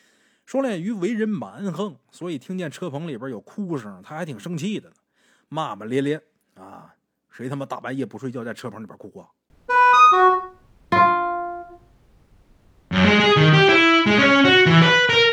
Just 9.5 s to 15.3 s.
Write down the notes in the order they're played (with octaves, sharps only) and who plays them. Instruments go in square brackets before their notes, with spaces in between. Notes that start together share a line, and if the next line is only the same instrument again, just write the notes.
[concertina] B4
D#6
F#4
[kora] F4
[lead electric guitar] F#2
G#3
G#4
D#3
G4
E4
G#3
C#4
F#4
E3
B4
A#4